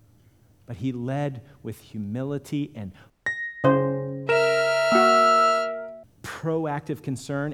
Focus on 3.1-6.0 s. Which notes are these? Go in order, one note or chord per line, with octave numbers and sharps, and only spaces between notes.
A#6
C#3 C5
A#4 E5 F6 E7
A#3 F#4 E6